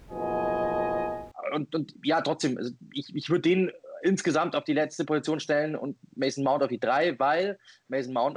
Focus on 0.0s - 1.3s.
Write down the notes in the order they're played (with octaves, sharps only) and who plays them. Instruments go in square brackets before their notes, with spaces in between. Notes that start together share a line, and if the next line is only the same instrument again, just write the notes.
[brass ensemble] F#1 B2 F3 D#5 G#5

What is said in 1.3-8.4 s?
und, und ja, trotzdem, also ich, ich würde den insgesamt auf die letzte Position stellen und Mason Mount auf die drei, weil Mason Mount